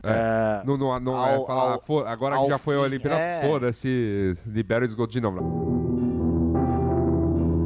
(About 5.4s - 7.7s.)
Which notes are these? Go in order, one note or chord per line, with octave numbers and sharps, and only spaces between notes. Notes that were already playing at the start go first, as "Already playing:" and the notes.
Already playing: E2 B2 G4
E2
B2
B2
E2
E2
B2
C3 G4
E2
F3 E4
E2
D3
E2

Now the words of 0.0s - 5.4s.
é, Não, não, não Ao- é falar, ao- "Fo- agora que ao já foi a Olimpíada, é. foda-se, libera o esgoto de novo.